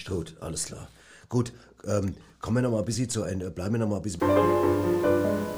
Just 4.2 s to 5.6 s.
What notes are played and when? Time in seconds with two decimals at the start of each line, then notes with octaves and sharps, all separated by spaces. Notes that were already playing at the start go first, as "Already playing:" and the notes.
4.21 G2 C5
4.29 D5
4.36 G#4 C5
4.42 F3
4.63 G2
4.84 F3
5.03 G2 B4 D5
5.24 G#3